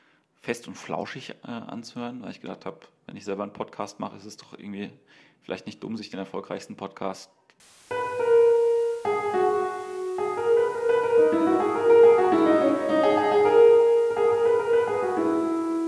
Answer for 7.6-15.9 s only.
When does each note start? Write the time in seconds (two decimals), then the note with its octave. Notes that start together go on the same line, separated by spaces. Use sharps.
7.91 B4
8.19 A#4
9.05 G#4
9.34 F#4
10.18 G#4
10.37 A#4
10.57 B4
10.75 A#4
10.89 B4
11.03 A#4
11.17 D#4
11.32 E4
11.46 F#4
11.60 G#4
11.75 A#4
11.90 A#4
12.03 G#4
12.18 F#4
12.32 E4
12.45 D#4
12.61 C#4
12.89 D#4
13.03 G#4
13.17 G#4
13.32 G#4
13.45 A#4
14.10 A#4
14.17 G#4
14.31 A#4
14.45 B4
14.59 A#4
14.73 B4
14.87 G#4
15.02 F#4
15.17 E4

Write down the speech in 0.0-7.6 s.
fest und flauschig äh, anzuhören, weil ich gedacht habe, wenn ich selber einen Podcast mache, ist es doch irgendwie vielleicht nicht dumm, sich den erfolgreichsten Podcast